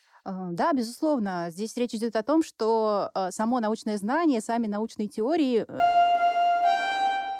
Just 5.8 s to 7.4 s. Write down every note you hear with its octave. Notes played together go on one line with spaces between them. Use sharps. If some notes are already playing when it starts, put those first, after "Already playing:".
Already playing: F5
F5
G5